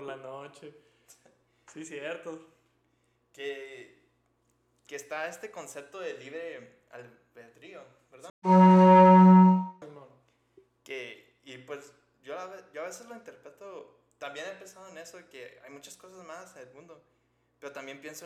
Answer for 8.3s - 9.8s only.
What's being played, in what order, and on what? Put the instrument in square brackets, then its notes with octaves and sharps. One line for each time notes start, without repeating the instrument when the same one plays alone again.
[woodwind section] F#3 [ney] A#5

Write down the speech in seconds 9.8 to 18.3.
Sí, que, y pues yo a, yo a veces lo interpreto, también he pensado en eso, que hay muchas cosas más en el mundo, pero también pienso